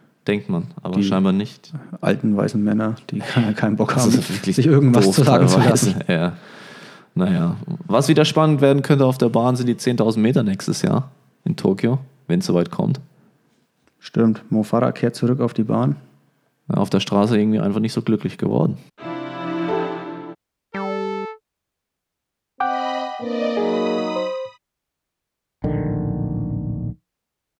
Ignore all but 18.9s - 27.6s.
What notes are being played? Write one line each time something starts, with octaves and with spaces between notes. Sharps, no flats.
C3 F3 D4 E4 F4
G4 A4
G3 A4
C4 D#5 F#5 G5 B5 D6
A#3 C4 D4 B4 D5 D#5
F#3 D#4 G#4 B5 D#6
C5
D1 A#1 D3 D#3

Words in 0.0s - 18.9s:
Denkt man, aber Die- scheinbar nicht. alten weißen Männer, die ke- keinen Bock haben, sich irgendwas doof zu sagen zu lassen. Ja. Naja, was wieder spannend werden könnte auf der Bahn sind die 10.000 Meter nächstes Jahr in Tokio, wenn es soweit kommt. Stimmt, Mo Farah kehrt zurück auf die Bahn. Ja, auf der Straße irgendwie einfach nicht so glücklich geworden.